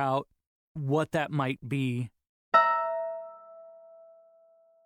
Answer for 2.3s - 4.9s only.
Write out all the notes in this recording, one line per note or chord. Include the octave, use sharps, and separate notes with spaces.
E5 A#5 E6 F#6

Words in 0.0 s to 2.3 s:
out what that might be.